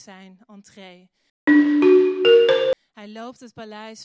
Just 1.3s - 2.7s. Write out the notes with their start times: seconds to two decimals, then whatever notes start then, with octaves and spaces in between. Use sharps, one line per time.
1.47 D4
1.82 F#4
2.25 A#4
2.49 C5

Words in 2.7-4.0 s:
Hij loopt het paleis